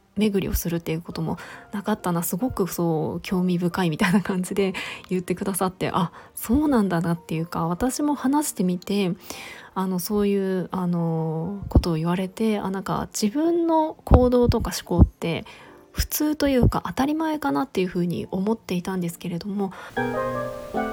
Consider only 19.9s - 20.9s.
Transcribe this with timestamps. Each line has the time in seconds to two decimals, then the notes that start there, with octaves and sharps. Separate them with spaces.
19.97 B2 B3 G#4 A#4 G5 G#6
20.14 C5 D#5
20.35 D5
20.74 A3 C4 G4 E5 F#5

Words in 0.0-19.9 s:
巡りをするっていうこともなかったなすごくそう興味深いみたいな感じで言ってくださってあそうなんだなっていうか私も話してみてあのそういうあのことを言われてあなんか自分の行動とか思考って普通というか当たり前かなっていうふうに思っていたんですけれども